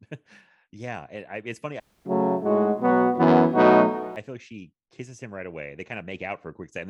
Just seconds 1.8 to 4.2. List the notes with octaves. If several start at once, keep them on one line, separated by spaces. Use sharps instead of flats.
C#3 F#3 A3
A2 G#3 D#4 F#4
B2 F#3 B3 F#4
F#2 E3 B3
B2 F#3 A3 D#4 F#4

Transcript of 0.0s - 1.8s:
yeah. And I, it's funny.